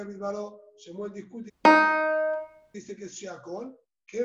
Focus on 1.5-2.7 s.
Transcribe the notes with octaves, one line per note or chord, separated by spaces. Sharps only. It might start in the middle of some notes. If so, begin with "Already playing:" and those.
D#4